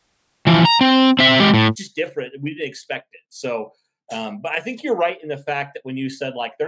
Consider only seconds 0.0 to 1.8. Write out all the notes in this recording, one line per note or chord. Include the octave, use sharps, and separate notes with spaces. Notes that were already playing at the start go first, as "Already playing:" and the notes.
E3 F3
A#5
C4
C4 E5
G#3 G4
A2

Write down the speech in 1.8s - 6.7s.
just different. We didn't expect it, so um, but I think you're right in the fact that when you said like they're